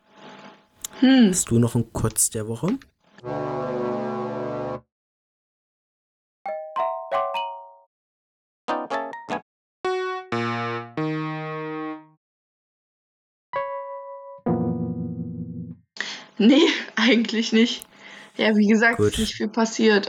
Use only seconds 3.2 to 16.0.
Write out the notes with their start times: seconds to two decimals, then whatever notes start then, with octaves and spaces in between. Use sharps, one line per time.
3.21 D2 B2
6.46 D#5 G5
6.76 E5 F#5 A#5 C6
7.12 C#5 E5 F#5 G5 C6 D6
7.34 A#5 D#7 F#7
8.68 B3 C#4 D#4 F4 D5 G5
8.90 A#3 C#4 G#4 C#5 E5 A5
9.13 A#5
9.29 B1 D3 A3 B3 G#5
9.85 F#4
10.32 A#2
10.97 D#3
13.53 C#5 B5
14.46 F#2 A#2 E3 F3 A#3 B3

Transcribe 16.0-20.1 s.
Nee, eigentlich nicht. Ja, wie gesagt, Gut. ist nicht viel passiert.